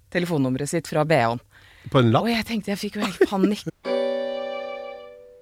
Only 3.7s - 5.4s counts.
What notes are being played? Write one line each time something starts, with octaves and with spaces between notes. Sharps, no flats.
B3 C#4 G4 D5 G5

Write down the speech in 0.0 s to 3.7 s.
telefonnummeret sitt fra BH-en. På en Og jeg tenkte, jeg fikk jo helt panikk.